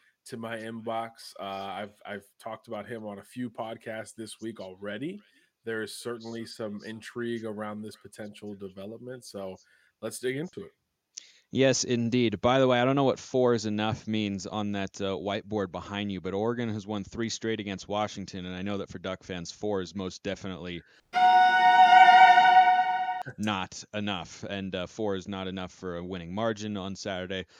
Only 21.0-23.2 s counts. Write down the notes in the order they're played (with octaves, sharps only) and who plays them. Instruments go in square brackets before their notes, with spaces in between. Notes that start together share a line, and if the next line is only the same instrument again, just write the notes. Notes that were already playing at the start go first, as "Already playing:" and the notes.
[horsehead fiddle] F#5 A#5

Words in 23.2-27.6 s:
not enough, and uh, four is not enough for a winning margin on Saturday.